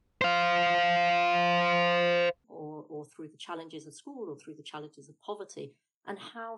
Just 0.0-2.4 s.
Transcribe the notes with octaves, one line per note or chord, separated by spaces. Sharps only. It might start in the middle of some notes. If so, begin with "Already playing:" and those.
C5 F5